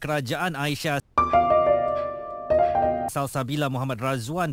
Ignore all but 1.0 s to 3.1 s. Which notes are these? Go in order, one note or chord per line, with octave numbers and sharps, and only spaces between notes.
D6
F5
D#5
D5
D#5
F5
G5
D#5